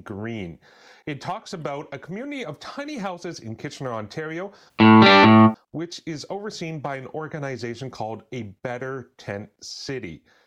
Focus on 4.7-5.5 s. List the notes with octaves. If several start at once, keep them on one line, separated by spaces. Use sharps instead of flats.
A2
G3 D4
A2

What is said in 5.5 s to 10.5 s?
which is overseen by an organization called A Better Tent City.